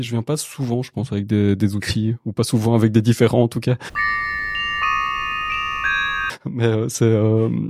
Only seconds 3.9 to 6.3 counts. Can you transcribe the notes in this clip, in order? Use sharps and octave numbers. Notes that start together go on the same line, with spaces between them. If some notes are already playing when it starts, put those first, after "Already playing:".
D6 A6 A#6 C7 C#7
F7
C#6 D#6 D#7
D7 E7 F7
G6 G#6 D#7